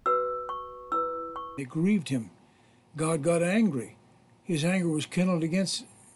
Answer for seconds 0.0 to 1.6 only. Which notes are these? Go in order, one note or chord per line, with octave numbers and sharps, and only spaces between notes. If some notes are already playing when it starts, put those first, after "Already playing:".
F#4 B4 E6
C#6
E4 B4 E6
C#6